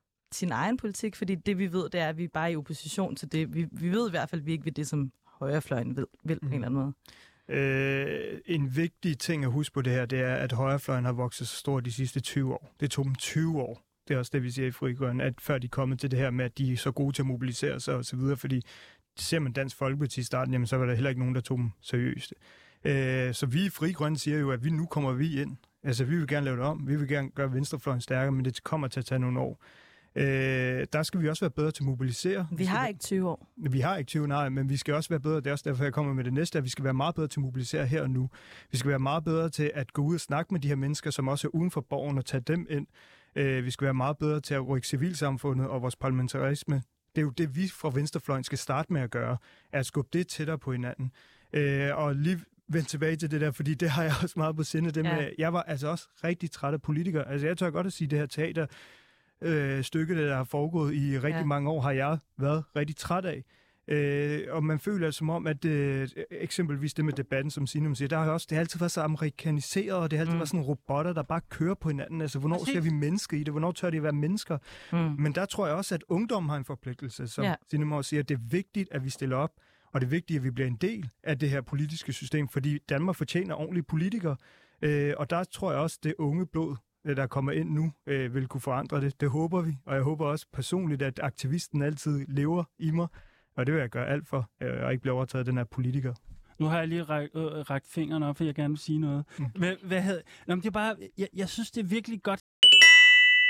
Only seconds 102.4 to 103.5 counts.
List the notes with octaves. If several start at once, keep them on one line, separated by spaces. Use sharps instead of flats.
F#7
E7
B6